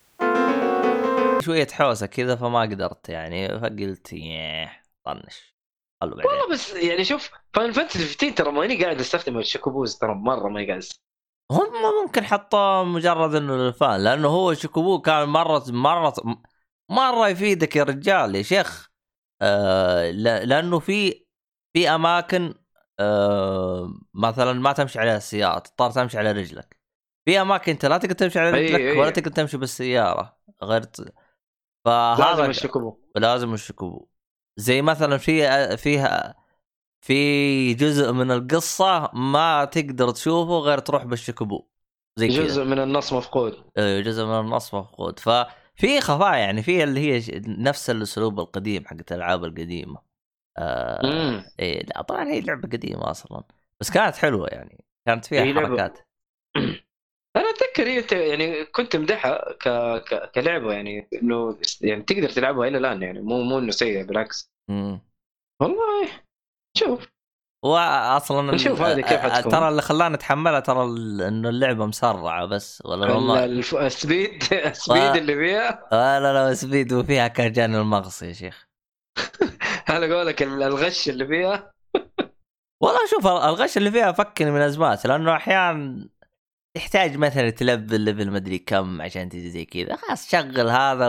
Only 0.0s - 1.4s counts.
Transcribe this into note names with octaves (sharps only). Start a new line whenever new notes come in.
A3 B3 F4
A#3 C4
B3 C#4
A#3 C4 F#4
A3 B3
A#3 C4 C5
A3 B3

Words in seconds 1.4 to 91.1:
شوية حوسة كذا فما قدرت يعني فقلت ياه طنش. والله بس يعني شوف Final Fantasy 15 ترى ماني قاعد استخدم الشيكوبوز ترى مرة ماني قاعد استخدم هم ممكن حطوه مجرد إنه للفان لأنه هو شيكوبو كان مره مره مرة يفيدك يا رجال يا شيخ. آه لأنه في في أماكن آه مثلا ما تمشي عليها السيارة تضطر تمشي على رجلك. في أماكن أنت لا تقدر تمشي على رجلك أي. ولا تقدر تمشي بالسيارة غير ت... لازم فهذا الشيكوبو لازم الشيكوبو زي مثلا في فيها في جزء من القصة ما تقدر تشوفه غير تروح بالشيكوبو زي كذا. جزء من النص مفقود. إيه، جزء من النص مفقود. ففي خفايا يعني في اللي هي نفس الأسلوب القديم حقت الألعاب القديمة. آه إيه لا طبعا هي لعبة قديمة أصلا. بس كانت حلوة يعني. كانت فيها لعبة- حركات. أنا أتذكر هي يعني كنت مدحها ك... ك... كلعبة يعني إنه يعني تقدر تلعبها إلى الآن يعني مو مو إنه سيء بالعكس. مم. والله شوف. واصلا نشوف هذه كيف آه، حتكون. ترى اللي خلاني أتحملها ترى إنه اللعبة مسرعة بس ولا الف... ال speed ال speed اللي فيها. ولا لو speed وفيها كان جاني المغص يا شيخ. على قولك ال- الغش اللي فيها. والله شوف الغش اللي فيها فكني من أزمات لأنه أحيانا تحتاج مثلا تلفل level مدري كم عشان تجي زي كذا. خلاص شغل هذا